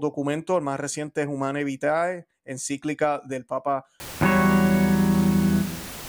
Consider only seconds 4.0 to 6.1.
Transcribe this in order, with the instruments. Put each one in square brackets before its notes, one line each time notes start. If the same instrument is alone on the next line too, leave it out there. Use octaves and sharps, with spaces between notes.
[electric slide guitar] E2 C3 F#3 G3 C#5